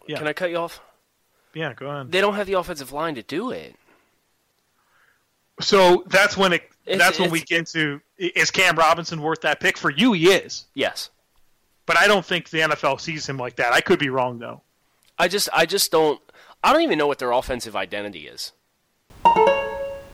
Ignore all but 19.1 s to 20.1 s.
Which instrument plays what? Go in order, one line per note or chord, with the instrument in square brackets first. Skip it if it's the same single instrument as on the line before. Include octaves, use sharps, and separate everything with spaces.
[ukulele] A#5
A4
C#5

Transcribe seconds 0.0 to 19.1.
Yeah, Can I cut you off? yeah, go ahead. They don't have the offensive line to do it. So that's when it. It's- that's when we get into is Cam Robinson worth that pick for you? He is. Yes. but I don't think the NFL sees him like that. I could be wrong though. I just I just don't I don't even know what their offensive identity is.